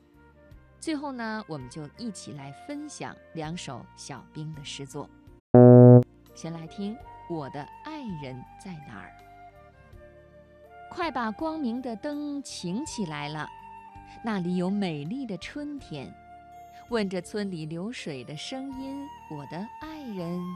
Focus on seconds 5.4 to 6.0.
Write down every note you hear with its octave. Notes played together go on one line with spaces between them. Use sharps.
B2